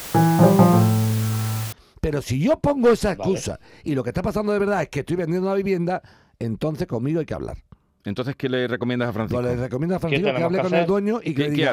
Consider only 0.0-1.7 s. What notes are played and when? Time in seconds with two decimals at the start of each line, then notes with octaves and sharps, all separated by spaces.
0.14 E3
0.39 F3
0.43 G3
0.59 F3
0.73 A2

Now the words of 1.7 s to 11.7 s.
Pero si yo pongo esa Vale. excusa y lo que está pasando de verdad es que estoy vendiendo una vivienda, entonces conmigo hay que hablar. Entonces, ¿qué le recomiendas a Francisco? Pues le recomiendo a Francisco que hable con el dueño y que ¿Qué, le diga,